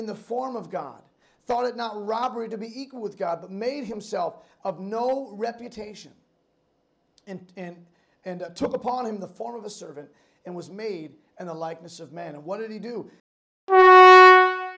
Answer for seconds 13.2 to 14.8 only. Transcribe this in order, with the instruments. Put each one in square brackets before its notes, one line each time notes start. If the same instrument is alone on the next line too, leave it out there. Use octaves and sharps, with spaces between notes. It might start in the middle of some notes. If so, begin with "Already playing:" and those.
[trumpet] F#4